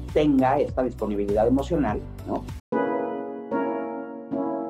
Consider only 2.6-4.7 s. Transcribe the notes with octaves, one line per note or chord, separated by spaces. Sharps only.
A#3 C#4 E4 G#4 B4
A#3 C#4 E4 A#4 C#5
A#3 C#4 E4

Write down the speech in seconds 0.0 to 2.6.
tenga esta disponibilidad emocional ¿no?